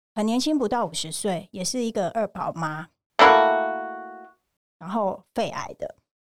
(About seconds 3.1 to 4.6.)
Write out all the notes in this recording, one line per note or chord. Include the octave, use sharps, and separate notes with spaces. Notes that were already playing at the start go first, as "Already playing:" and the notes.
A3 A#3 E4 F#4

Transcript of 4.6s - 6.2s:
然后肺癌的。